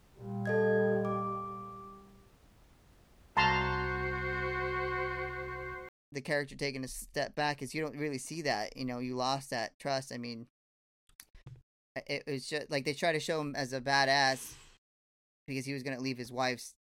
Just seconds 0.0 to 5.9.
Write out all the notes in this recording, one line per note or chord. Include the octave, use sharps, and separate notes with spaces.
A#2 G3
A4 D#5 G#6
D6
C2 F#4 C5 A5 A#5 C6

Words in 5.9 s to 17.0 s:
the character taking a step back is you don't really see that. You know, you lost that trust. I mean, it was just like they try to show him as a badass because he was gonna leave his wife's,